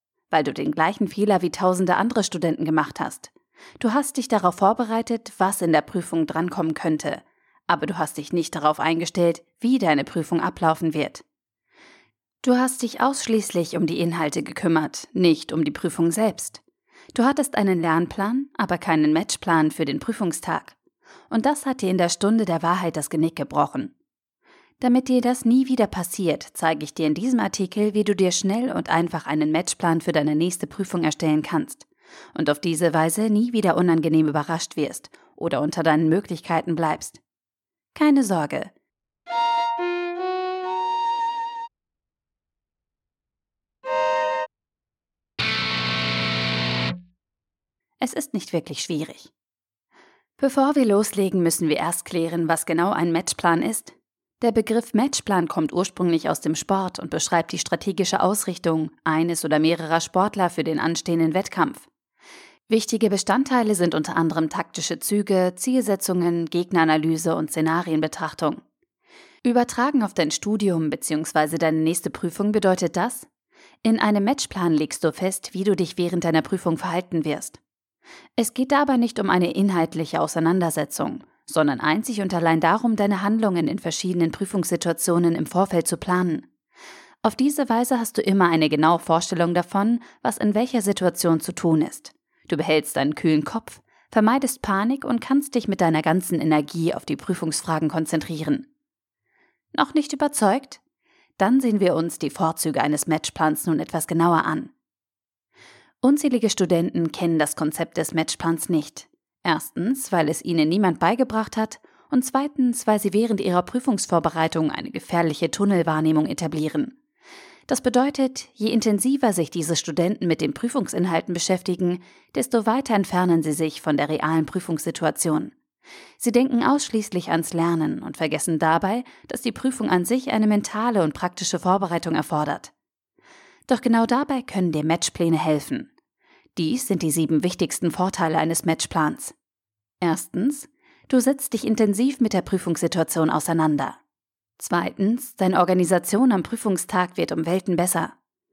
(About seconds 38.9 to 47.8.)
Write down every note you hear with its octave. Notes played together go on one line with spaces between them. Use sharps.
F5 A#5
F4
F#4
A#5
C5 D#5 A#5
B1 A3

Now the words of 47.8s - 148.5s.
es ist nicht wirklich schwierig. Bevor wir loslegen, müssen wir erst klären, was genau ein Matchplan ist. Der Begriff Matchplan kommt ursprünglich aus dem Sport und beschreibt die strategische Ausrichtung eines oder mehrerer Sportler für den anstehenden Wettkampf. Wichtige Bestandteile sind unter anderem taktische Züge, Zielsetzungen, Gegneranalyse und Szenarienbetrachtung. Übertragen auf dein Studium bzw. deine nächste Prüfung bedeutet das, in einem Matchplan legst du fest, wie du dich während deiner Prüfung verhalten wirst. Es geht dabei nicht um eine inhaltliche Auseinandersetzung, sondern einzig und allein darum, deine Handlungen in verschiedenen Prüfungssituationen im Vorfeld zu planen. Auf diese Weise hast du immer eine genaue Vorstellung davon, was in welcher Situation zu tun ist. Du behältst einen kühlen Kopf, vermeidest Panik und kannst dich mit deiner ganzen Energie auf die Prüfungsfragen konzentrieren. Noch nicht überzeugt? Dann sehen wir uns die Vorzüge eines Matchplans nun etwas genauer an. Unzählige Studenten kennen das Konzept des Matchplans nicht. Erstens, weil es ihnen niemand beigebracht hat und zweitens, weil sie während ihrer Prüfungsvorbereitung eine gefährliche Tunnelwahrnehmung etablieren. Das bedeutet, je intensiver sich diese Studenten mit den Prüfungsinhalten beschäftigen, desto weiter entfernen sie sich von der realen Prüfungssituation. Sie denken ausschließlich ans Lernen und vergessen dabei, dass die Prüfung an sich eine mentale und praktische Vorbereitung erfordert. Doch genau dabei können dir Matchpläne helfen. Dies sind die sieben wichtigsten Vorteile eines Matchplans. Erstens, du setzt dich intensiv mit der Prüfungssituation auseinander. Zweitens, deine Organisation am Prüfungstag wird um Welten besser.